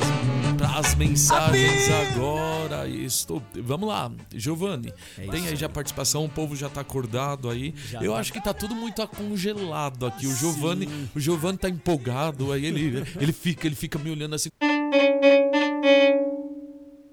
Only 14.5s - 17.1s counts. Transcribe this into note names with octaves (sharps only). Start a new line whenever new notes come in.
D4
C#4
C#4
D4
C#4